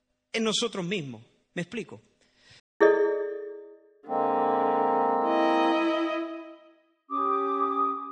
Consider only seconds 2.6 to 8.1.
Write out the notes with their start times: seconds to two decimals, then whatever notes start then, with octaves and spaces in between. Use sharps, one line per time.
2.81 E4 G#4 A4 D5 D#5
4.08 D3 G#3 A#3 C4
5.25 E4 D#5
7.10 C#4 G4 D6 D#6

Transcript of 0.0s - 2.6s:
en nosotros mismos. ¿Me explico?